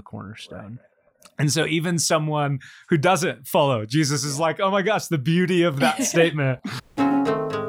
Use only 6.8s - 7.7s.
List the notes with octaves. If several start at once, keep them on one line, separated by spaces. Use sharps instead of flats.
C#3 F#3 C4 C#4 F#4
D#3 A3 C4
A2 G#3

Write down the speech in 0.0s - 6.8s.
cornerstone." And so even someone who doesn't follow Jesus is like, oh my gosh, the beauty of that statement